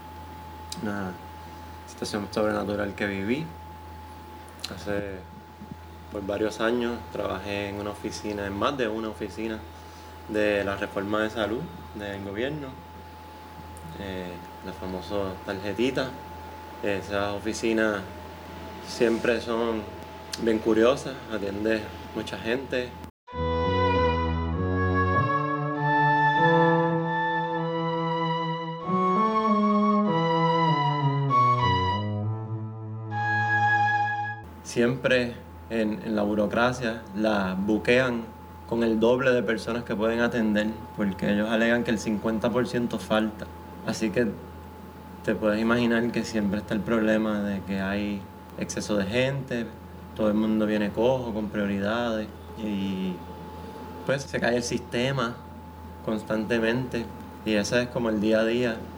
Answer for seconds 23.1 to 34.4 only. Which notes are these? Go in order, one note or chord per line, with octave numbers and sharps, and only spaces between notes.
E2 B4
F#2
E2
F#2 C#5
D3
A5
E3
E3 A5
B5
F#3 C#6
A3
G#3
E3 B5
D3
C#3
B2 C#6
F#2 B5
G#2
A2
A2
G#5